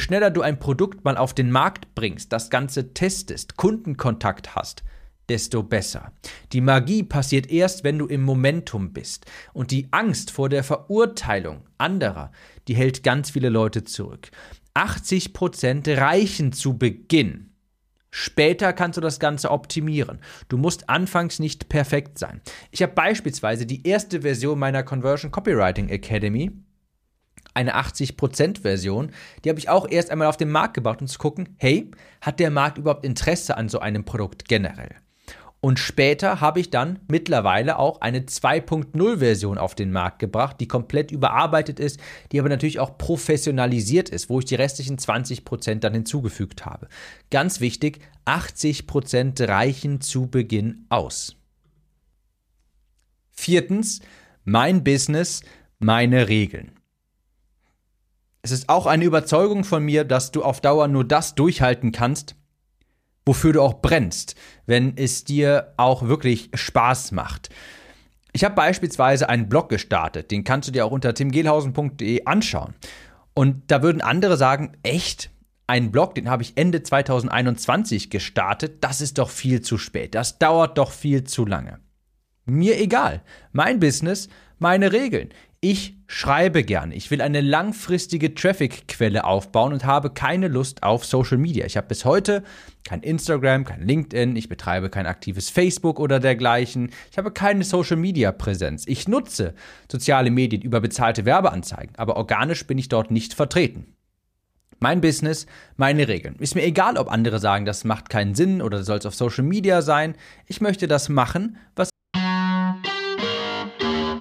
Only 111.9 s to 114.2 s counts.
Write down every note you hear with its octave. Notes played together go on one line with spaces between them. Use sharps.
F#3
G4 G5
G#3 A#4
A#3 G4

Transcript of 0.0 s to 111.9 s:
schneller du ein Produkt mal auf den Markt bringst, das Ganze testest, Kundenkontakt hast, desto besser. Die Magie passiert erst, wenn du im Momentum bist. Und die Angst vor der Verurteilung anderer, die hält ganz viele Leute zurück. 80% reichen zu Beginn. Später kannst du das Ganze optimieren. Du musst anfangs nicht perfekt sein. Ich habe beispielsweise die erste Version meiner Conversion Copywriting Academy, eine 80% Version, die habe ich auch erst einmal auf den Markt gebaut, um zu gucken, hey, hat der Markt überhaupt Interesse an so einem Produkt generell? Und später habe ich dann mittlerweile auch eine 2.0-Version auf den Markt gebracht, die komplett überarbeitet ist, die aber natürlich auch professionalisiert ist, wo ich die restlichen 20% dann hinzugefügt habe. Ganz wichtig, 80% reichen zu Beginn aus. Viertens, mein Business, meine Regeln. Es ist auch eine Überzeugung von mir, dass du auf Dauer nur das durchhalten kannst, wofür du auch brennst, wenn es dir auch wirklich Spaß macht. Ich habe beispielsweise einen Blog gestartet, den kannst du dir auch unter timgehlhausen.de anschauen. Und da würden andere sagen, echt? Ein Blog, den habe ich Ende 2021 gestartet, das ist doch viel zu spät, das dauert doch viel zu lange. Mir egal. Mein Business, meine Regeln. Ich schreibe gern. Ich will eine langfristige Traffic-Quelle aufbauen und habe keine Lust auf Social Media. Ich habe bis heute kein Instagram, kein LinkedIn, ich betreibe kein aktives Facebook oder dergleichen. Ich habe keine Social Media Präsenz. Ich nutze soziale Medien über bezahlte Werbeanzeigen, aber organisch bin ich dort nicht vertreten. Mein Business, meine Regeln. Ist mir egal, ob andere sagen, das macht keinen Sinn oder soll es auf Social Media sein. Ich möchte das machen, was